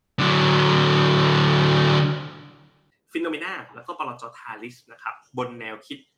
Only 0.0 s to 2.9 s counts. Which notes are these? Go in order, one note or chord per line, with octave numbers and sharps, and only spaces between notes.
D3 F#3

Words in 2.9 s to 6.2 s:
FINNOMENA แล้วก็ปลจทาลิสนะครับบนแนวคิด